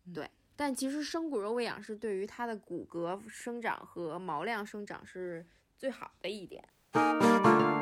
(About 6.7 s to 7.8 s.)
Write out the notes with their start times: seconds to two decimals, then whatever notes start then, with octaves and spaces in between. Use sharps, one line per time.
6.95 A#3 D#4 A#4 G#5
7.20 G3 A#3 D5
7.44 D3 A3 A#3 F4
7.59 F5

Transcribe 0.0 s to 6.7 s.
对。但其实生骨肉喂养是对于它的骨骼生长和毛量生长是最好的一点。